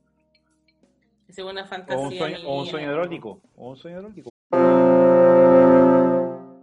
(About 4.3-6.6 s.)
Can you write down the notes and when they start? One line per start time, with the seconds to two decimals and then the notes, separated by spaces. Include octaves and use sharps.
4.52 C3 F3 F#3 C4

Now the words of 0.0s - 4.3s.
Es una o un fantasía sueño, o un sueño erótico, o un sueño erótico.